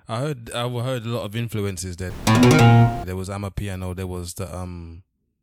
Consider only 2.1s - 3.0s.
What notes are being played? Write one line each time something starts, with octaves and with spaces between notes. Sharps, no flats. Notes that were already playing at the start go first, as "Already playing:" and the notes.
A2
E2
B2
D#3
A#2